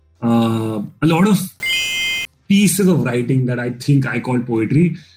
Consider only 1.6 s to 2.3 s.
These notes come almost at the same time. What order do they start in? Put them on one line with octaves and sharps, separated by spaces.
C7 F#7 G7 D#7 E7